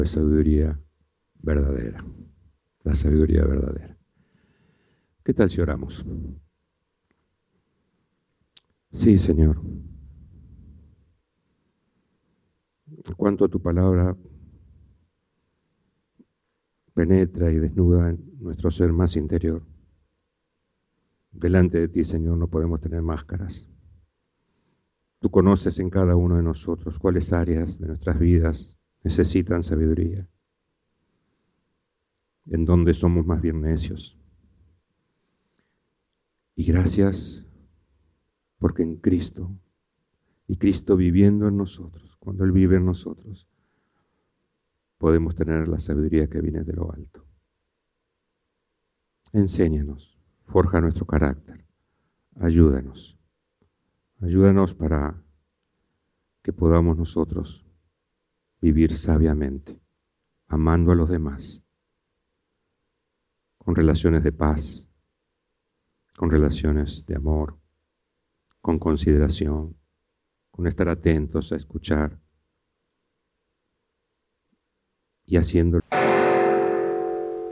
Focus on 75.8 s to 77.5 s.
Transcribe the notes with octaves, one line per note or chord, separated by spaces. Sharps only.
F4 G4 A4 C5 D5 F#5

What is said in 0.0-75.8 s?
sabiduría verdadera, la sabiduría verdadera. ¿Qué tal si oramos? Sí, Señor. cuanto tu palabra penetra y desnuda en nuestro ser más interior. Delante de ti, Señor, no podemos tener máscaras. Tú conoces en cada uno de nosotros cuáles áreas de nuestras vidas necesitan sabiduría, en donde somos más bien necios. Y gracias porque en Cristo y Cristo viviendo en nosotros, cuando Él vive en nosotros, podemos tener la sabiduría que viene de lo alto. Enséñanos, forja nuestro carácter, ayúdanos, ayúdanos para que podamos nosotros vivir sabiamente, amando a los demás, con relaciones de paz, con relaciones de amor, con consideración, con estar atentos a escuchar y haciendo